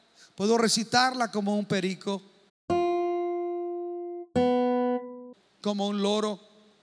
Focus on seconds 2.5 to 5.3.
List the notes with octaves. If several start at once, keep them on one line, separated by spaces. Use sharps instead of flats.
F4
B3